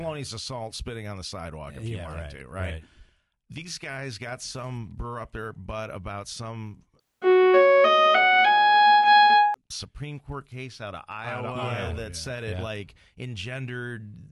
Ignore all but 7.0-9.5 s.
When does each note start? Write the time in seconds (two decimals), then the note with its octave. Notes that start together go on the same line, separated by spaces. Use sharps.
7.23 F#4
7.54 C#5
7.84 D#5
8.14 F#5
8.44 G#5
9.05 G#5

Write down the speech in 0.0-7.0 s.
felonious assault spitting on the sidewalk if you wanted right, to, right? right. These guys got some burr up their butt about some